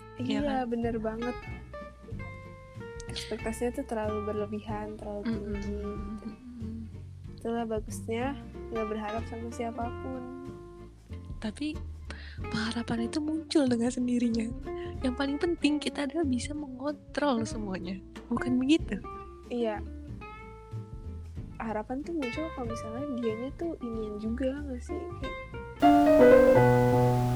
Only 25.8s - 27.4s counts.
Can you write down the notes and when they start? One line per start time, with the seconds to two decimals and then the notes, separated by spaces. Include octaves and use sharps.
25.82 D4 F5
26.06 D#5
26.19 B3 B4
26.31 C5
26.47 C5
26.55 B2 B4
26.92 B2